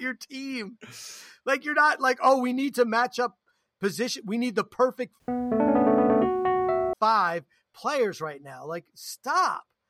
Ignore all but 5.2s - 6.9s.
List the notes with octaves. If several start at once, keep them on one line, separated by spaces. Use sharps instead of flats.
B3
A3
D4
C#4
B3
A3
B3
A3
F#4
F#4
E5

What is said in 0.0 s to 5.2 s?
your team. Like you're not like, oh, we need to match up position. We need the perfect